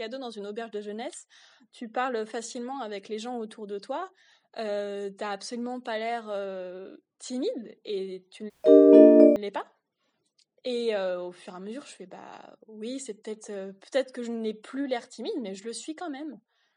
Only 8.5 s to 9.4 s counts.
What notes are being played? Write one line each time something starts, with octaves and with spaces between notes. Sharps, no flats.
D4 G4 A#4 D#5
A#3 D4 F4 A4 D#5
D5